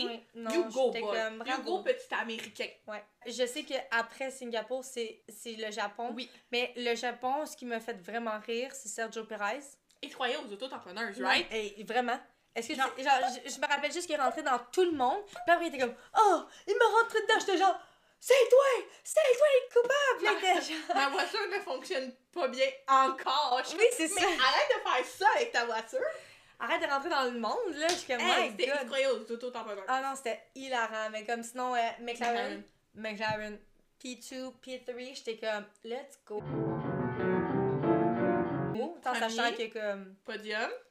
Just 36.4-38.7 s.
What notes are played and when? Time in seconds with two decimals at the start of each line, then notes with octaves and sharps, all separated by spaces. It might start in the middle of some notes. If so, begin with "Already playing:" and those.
Already playing: D2
36.50 C3 E3 A3
36.66 D#2
36.83 C#3 F#3 B3
36.99 B2
37.16 F#3 A3
37.33 E2
37.49 C3 E3 G3
37.66 D3
37.83 F3 A3 C#4 E4
38.00 A#2
38.16 F#3 B3 D4 F4
38.33 E2
38.50 C#3 F#3